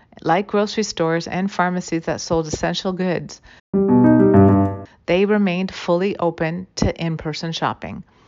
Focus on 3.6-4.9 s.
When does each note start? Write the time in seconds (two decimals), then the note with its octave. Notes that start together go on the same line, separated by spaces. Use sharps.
3.74 G3
3.88 B2
4.04 D#4
4.19 G3
4.34 G2
4.49 G2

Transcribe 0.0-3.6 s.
Like grocery stores and pharmacies that sold essential goods,